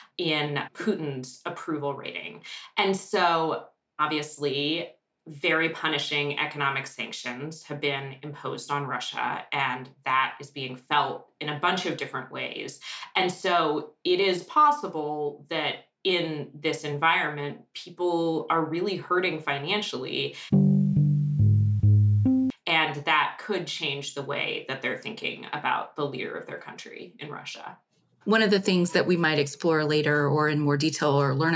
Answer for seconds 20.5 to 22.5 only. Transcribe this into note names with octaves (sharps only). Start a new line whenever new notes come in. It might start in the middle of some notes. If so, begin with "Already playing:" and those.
D3 G3
D3
G#2
G#2
C4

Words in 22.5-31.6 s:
and that could change the way that they're thinking about the leader of their country in Russia. One of the things that we might explore later or in more detail or learn